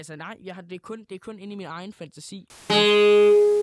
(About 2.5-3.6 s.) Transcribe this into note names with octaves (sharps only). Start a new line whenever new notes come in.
G#3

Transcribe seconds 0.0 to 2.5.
Altså nej, jeg har, det, er kun, det er kun inde i min egen fantasi,